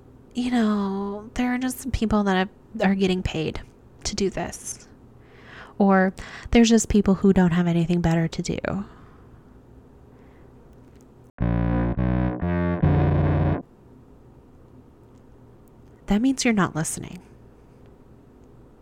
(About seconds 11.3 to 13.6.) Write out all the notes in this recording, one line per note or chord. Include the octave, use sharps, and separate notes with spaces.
A#1
B1
F2
A1 F2 D3 F3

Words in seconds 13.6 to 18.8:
That means you're not listening.